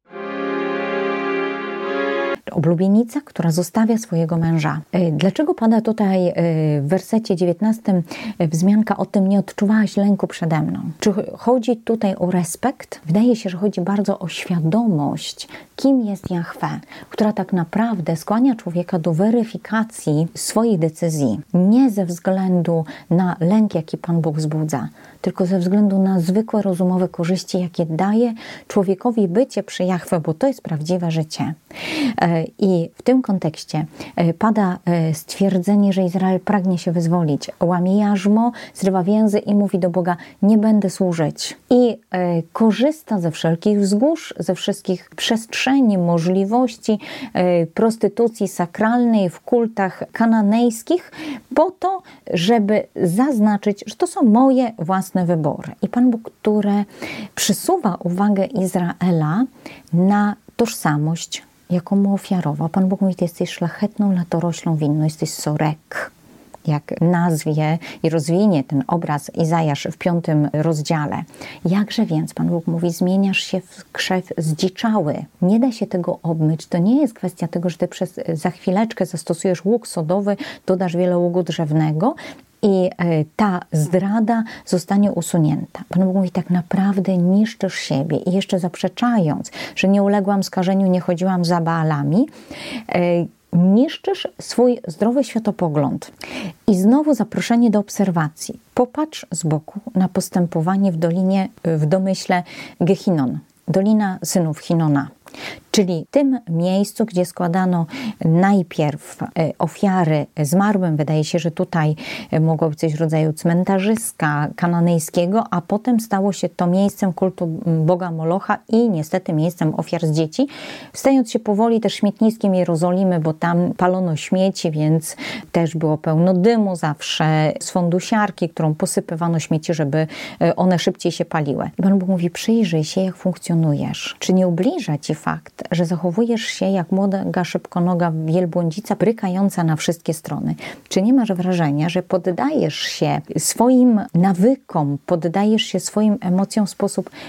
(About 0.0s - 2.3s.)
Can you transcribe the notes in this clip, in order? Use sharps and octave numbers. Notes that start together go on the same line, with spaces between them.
F3 G#3 C#4 F4 G4
G3 C#4 F4 G#4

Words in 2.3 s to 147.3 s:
oblubienica, która zostawia swojego męża. E, dlaczego pada tutaj e, w wersecie 19 wzmianka o tym, nie odczuwałaś lęku przede mną? Czy chodzi tutaj o respekt? Wydaje się, że chodzi bardzo o świadomość, kim jest Jahwe, która tak naprawdę skłania człowieka do weryfikacji swoich decyzji, nie ze względu na lęk, jaki Pan Bóg wzbudza, tylko ze względu na zwykłe rozumowe korzyści, jakie daje człowiekowi bycie przy Jachwę, bo to jest prawdziwe życie. E, I w tym kontekście e, pada e, stwierdzenie, że Izrael pragnie się wyzwolić. Łamie jarzmo, zrywa więzy i mówi do Boga, nie będę służyć. I korzysta ze wszelkich wzgórz, ze wszystkich przestrzeni, możliwości prostytucji sakralnej w kultach kananejskich, po to, żeby zaznaczyć, że to są moje własne wybory. I Pan Bóg, który przysuwa uwagę Izraela na tożsamość, jaką mu ofiarował. Pan Bóg mówi, ty jesteś szlachetną latoroślą winną, jesteś sorek jak nazwie i rozwinie ten obraz Izajasz w piątym rozdziale. Jakże więc, Pan Bóg mówi, zmieniasz się w krzew zdziczały. Nie da się tego obmyć. To nie jest kwestia tego, że ty przez, za chwileczkę zastosujesz łuk sodowy, dodasz wiele ługu drzewnego i e, ta zdrada zostanie usunięta. Pan Bóg mówi, tak naprawdę niszczysz siebie i jeszcze zaprzeczając, że nie uległam skażeniu, nie chodziłam za Baalami, e, niszczysz swój zdrowy światopogląd. I znowu zaproszenie do obserwacji. Popatrz z boku na postępowanie w dolinie, w domyśle Gehinon, dolina synów Hinona. Czyli tym miejscu, gdzie składano najpierw e, ofiary zmarłym, wydaje się, że tutaj e, mogło być coś w rodzaju cmentarzyska kananejskiego, a potem stało się to miejscem kultu Boga Molocha i niestety miejscem ofiar z dzieci, stając się powoli też śmietniskiem Jerozolimy, bo tam palono śmieci, więc też było pełno dymu zawsze z fondusiarki, którą posypywano śmieci, żeby e, one szybciej się paliły. I Pan Bóg mówi, przyjrzyj się, jak funkcjonujesz. Czy nie ubliża Ci fakt, że zachowujesz się jak młoda szybkonoga wielbłądzica, brykająca na wszystkie strony. Czy nie masz wrażenia, że poddajesz się swoim nawykom, poddajesz się swoim emocjom w sposób